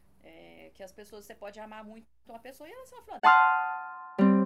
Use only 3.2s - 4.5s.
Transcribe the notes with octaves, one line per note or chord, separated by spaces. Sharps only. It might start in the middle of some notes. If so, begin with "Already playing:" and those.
F#5 A5 C6 D#6 F6
G3 C4